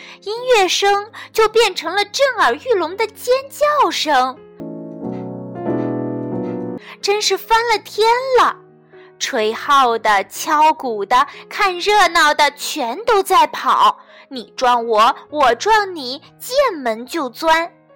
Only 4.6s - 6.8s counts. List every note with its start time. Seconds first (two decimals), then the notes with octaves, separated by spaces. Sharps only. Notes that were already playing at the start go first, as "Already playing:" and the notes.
Already playing: E3 A3 C#4 D#4 F4
5.01 B2 F#3 A3 C#4
5.55 F4
5.65 B2 G#3 B3 D4 E4
6.31 A#2 F#3 B3